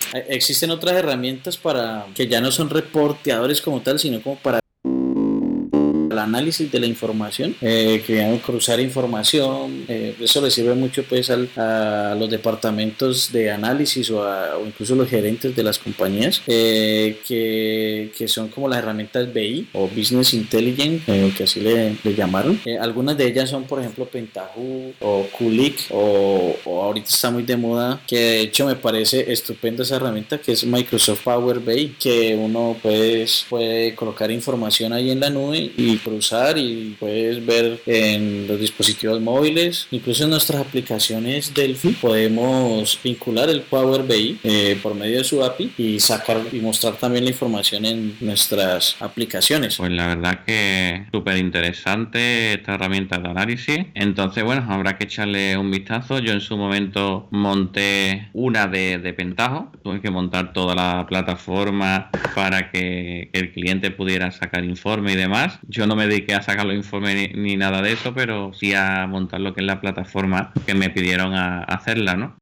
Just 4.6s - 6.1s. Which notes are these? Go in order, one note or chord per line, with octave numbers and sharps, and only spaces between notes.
C2
A1
E1
D2
D#2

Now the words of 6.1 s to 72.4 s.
el análisis de la información, eh, que van a cruzar información, eh, eso le sirve mucho pues al, a los departamentos de análisis o, a, o incluso los gerentes de las compañías, eh, que, que, son como las herramientas BI o Business Intelligence, eh, que así le, le llamaron. Eh, algunas de ellas son por ejemplo Pentaho o Kulik o, o, ahorita está muy de moda, que de hecho me parece estupenda esa herramienta que es Microsoft Power BI, que uno pues, puede colocar información ahí en la nube y cruzar y puedes ver en los dispositivos móviles, incluso en nuestras aplicaciones Delphi podemos vincular el Power BI eh, por medio de su API y sacar y mostrar también la información en nuestras aplicaciones. Pues la verdad que súper interesante esta herramienta de análisis. Entonces, bueno, habrá que echarle un vistazo. Yo en su momento monté una de, de Pentaho, tuve que montar toda la plataforma para que, que el cliente pudiera sacar informe y demás. Yo no me dediqué a sacar los informes ni, ni, nada de eso, pero sí a montar lo que es la plataforma que me pidieron a, a hacerla, ¿no?